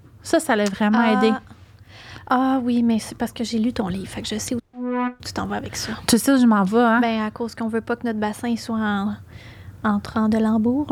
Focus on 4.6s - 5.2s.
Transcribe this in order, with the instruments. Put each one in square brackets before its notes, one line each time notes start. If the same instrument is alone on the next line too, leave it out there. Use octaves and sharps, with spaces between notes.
[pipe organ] B3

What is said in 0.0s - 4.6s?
Ça, ça l'a vraiment Ah. aidé. Ah oui, mais c'est parce que j'ai lu ton livre, fait que je sais où